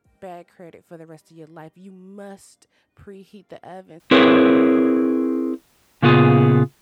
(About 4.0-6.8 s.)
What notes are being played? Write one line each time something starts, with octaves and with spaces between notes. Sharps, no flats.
C4 E4 G#4 A#4 B4 C#5
A#2 C#3 B3 F4 G#4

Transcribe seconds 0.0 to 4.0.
bad credit for the rest of your life. You must preheat the oven.